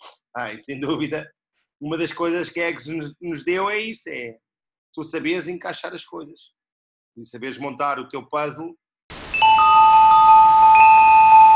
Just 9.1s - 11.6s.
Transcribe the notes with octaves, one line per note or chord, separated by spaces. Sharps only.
E7
A5 F#7
D#6
A5
A5
D#6
A5
A5
A5
D#7
A5 E7
A5
A5
A5